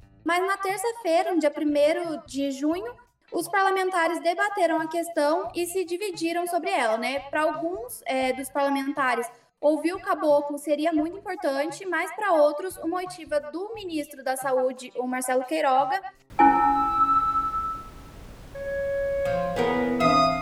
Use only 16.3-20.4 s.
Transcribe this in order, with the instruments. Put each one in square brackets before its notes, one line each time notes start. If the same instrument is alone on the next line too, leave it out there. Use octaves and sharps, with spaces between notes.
[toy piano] C#4 E4 G#5 [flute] E6
[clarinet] C#5
[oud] F3
[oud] E3 B3 A#4 [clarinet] B4 [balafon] C#5 F#5
[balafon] E3 C4 D4 [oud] E5 [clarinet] F5 [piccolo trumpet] D#6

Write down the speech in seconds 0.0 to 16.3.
mas na terça-feira, no dia 1 de junho, os parlamentares debateram a questão e se dividiram sobre ela. Né? Para alguns é, dos parlamentares, ouvir o caboclo seria muito importante, mas para outros, uma oitiva do ministro da Saúde, o Marcelo Queiroga,